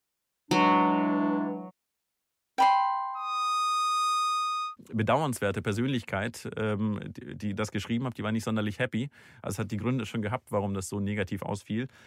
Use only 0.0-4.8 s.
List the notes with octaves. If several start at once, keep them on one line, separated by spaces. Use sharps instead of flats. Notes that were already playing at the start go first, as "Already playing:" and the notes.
E3 F#3 G#3 D4
G5 B5 C6
D#6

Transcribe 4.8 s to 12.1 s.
bedauernswerte Persönlichkeit, ähm, die, die, das geschrieben hat. Die war nicht sonderlich happy. Also es hat die Gründe schon gehabt, warum das so negativ ausfiel.